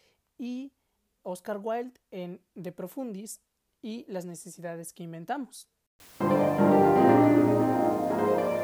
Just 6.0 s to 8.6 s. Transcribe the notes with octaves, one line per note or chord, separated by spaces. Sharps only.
G2 D3 F3 C5
D5
D#5
G2 D3 F3 A#4
G4
F4
A#2 G#3 C4
D4
D#4
A#2 G#3
D#4
C4
G#2 F3 A#3 D#4
F4
G#2 F3 A#3 G#4
C5
D#5
D5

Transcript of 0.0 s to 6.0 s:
y Oscar Wilde en De Profundis y las necesidades que inventamos.